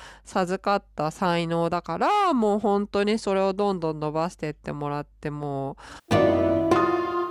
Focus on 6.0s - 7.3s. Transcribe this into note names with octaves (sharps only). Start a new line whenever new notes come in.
G#1 F#2 B3 E4 F4 D5 D#5
F4 F#4 C6 D#6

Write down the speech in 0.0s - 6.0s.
授かった才能だから、もう本当にそれをどんどん伸ばしていってもらって、もう